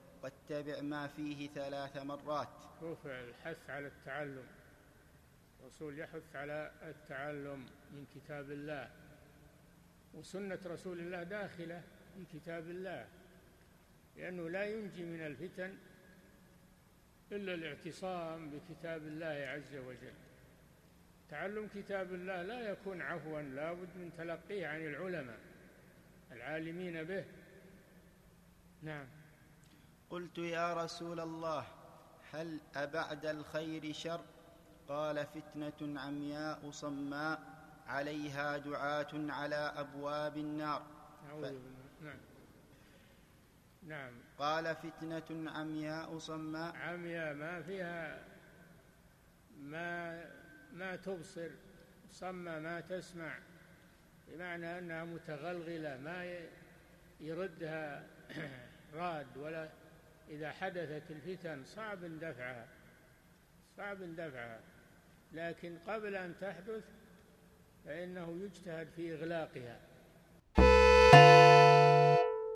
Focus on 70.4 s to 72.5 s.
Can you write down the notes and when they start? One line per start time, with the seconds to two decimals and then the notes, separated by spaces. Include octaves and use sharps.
70.58 C2 A4 B4
71.13 D3 F4